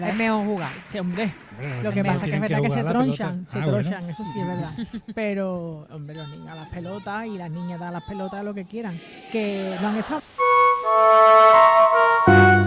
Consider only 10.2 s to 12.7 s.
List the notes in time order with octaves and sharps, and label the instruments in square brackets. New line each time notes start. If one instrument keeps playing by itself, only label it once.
[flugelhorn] B4 [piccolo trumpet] C#6
[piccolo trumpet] A4 [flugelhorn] E5 [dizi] C#6
[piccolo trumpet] A#5 [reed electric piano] C6
[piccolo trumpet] A#4
[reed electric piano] G2 F4 [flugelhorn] F#4 [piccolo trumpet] F#5